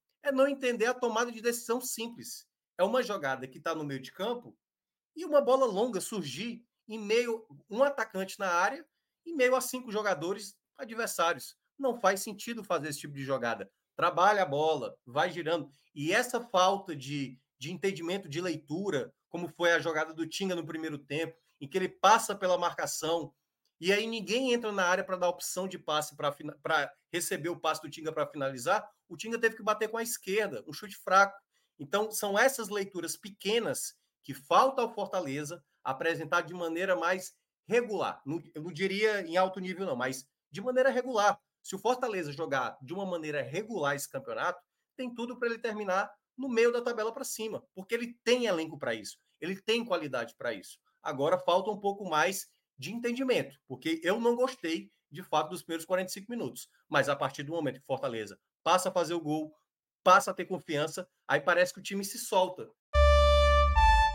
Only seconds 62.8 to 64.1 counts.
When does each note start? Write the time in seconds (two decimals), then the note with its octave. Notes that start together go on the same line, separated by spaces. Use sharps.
62.95 C#2 D5
63.76 G#1 A5